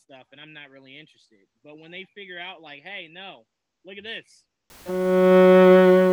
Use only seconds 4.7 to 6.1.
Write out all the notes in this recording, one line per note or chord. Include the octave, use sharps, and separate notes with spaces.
F#3